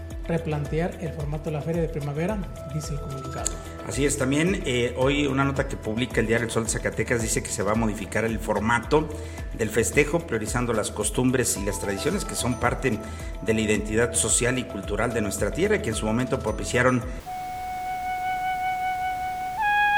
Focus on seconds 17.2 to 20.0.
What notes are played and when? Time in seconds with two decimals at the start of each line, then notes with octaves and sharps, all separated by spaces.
17.26 F#5
19.58 A5
19.62 G#5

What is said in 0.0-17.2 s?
replantear el formato de la feria de primavera, dice el comunicado. Así es, también eh, hoy una nota que publica el diario El Sol de Zacatecas dice que se va a modificar el formato del festejo, priorizando las costumbres y las tradiciones que son parte de la identidad social y cultural de nuestra tierra, que en su momento propiciaron